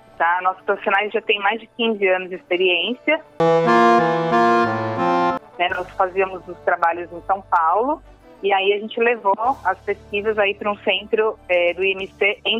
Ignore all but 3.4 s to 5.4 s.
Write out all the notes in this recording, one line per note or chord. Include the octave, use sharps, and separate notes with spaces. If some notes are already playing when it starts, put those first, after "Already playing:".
Already playing: E3
A#3 F4
E3
A#3 F4
A2
F3 C4 F4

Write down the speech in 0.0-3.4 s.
Tá? Nossos profissionais já têm mais de 15 anos de experiência.